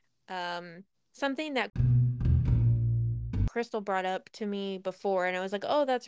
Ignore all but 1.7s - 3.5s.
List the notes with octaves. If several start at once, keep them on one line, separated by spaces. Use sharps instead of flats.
B2 A#3
E1 D#2
A#1 A#2
G1 C#3